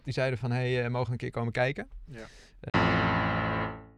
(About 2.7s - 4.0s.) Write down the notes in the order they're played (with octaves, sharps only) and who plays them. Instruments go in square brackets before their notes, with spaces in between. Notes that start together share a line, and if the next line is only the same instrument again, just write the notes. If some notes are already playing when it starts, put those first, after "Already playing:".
[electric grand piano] A1 F2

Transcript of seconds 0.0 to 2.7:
die zeiden van, hé, hey, mogen we een keer komen kijken? Ja.